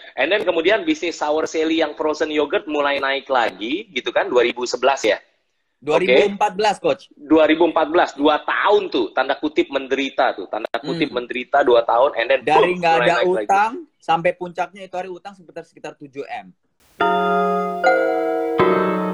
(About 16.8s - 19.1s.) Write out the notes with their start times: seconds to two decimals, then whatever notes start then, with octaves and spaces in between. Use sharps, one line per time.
17.01 F#3 E4 G#4 F5
17.84 E4 A#4 C5 F#5
18.59 F#3 G3 D#4 F4 F#4 A4